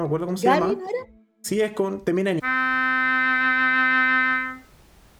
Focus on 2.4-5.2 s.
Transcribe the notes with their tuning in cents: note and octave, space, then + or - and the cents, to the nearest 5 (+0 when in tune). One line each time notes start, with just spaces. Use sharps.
C4 -25